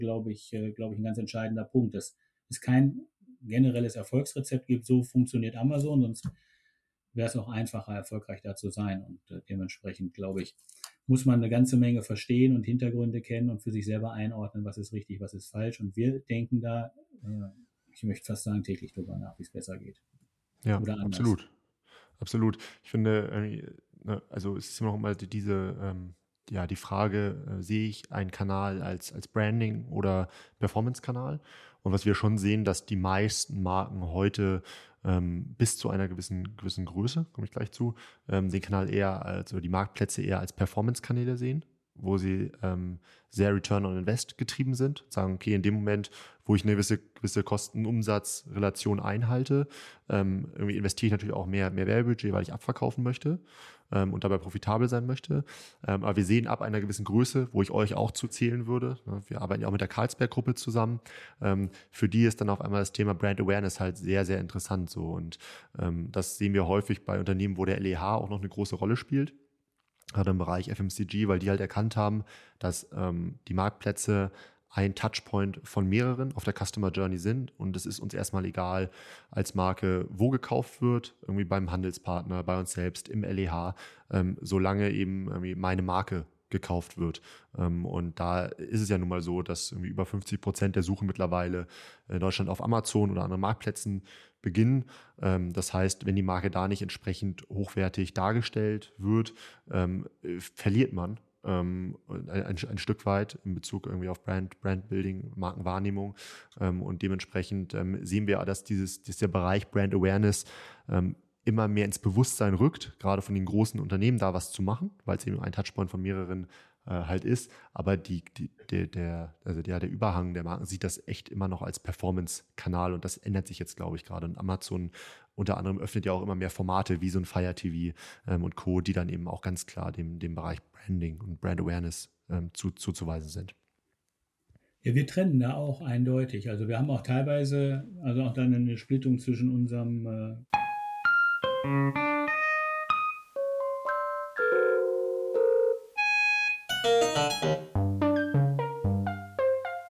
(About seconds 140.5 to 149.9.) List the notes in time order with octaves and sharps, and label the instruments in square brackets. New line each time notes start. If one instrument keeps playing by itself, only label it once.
[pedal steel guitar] G#5
F6
C5
C#3
D4
D#5
D#6
[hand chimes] C#5
C6
D5 C6 E6 G6
A4 B4 F6 G#6 A6
F#4 A#4 C5
A4 A#4 C5
[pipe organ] G#5
[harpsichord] F#5
A#3
D#4
D3
G#5
D#2
[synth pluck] G2
D4
G6
C#3
A#4
G2
F5
C5
F5